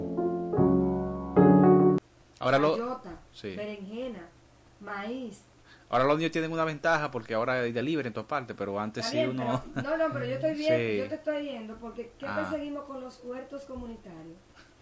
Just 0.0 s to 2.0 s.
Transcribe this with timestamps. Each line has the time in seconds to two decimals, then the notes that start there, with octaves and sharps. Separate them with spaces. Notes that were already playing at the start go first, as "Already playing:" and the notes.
Already playing: F2 F3 A3 C#4
0.17 F4
0.53 G#4
0.57 C#2 C#3 F#3 F#4
1.36 F#2 D3 F#3 G#4
1.63 F#4
1.79 F#4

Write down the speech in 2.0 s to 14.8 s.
Ahora lo- sí. berenjena, maíz, Ahora los niños tienen una ventaja porque ahora hay delivery en todas partes, pero antes sí bien, uno... pero- no, no, pero yo estoy bien, Sí. yo te estoy viendo porque ¿qué Ah. perseguimos con los huertos comunitarios?